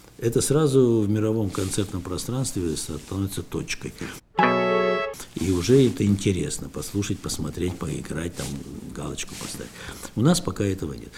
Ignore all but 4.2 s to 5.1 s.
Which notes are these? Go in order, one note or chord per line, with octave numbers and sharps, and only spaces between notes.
B2 F#3 G#4 A4 C#5 E5 G#5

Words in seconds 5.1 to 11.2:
И уже это интересно, послушать, посмотреть, поиграть, там галочку поставить. У нас пока этого нет.